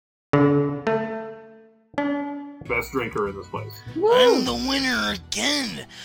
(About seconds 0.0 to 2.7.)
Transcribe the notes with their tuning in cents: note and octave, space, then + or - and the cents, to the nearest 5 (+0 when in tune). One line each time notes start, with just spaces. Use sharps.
D3 -40
A3 +15
D4 -45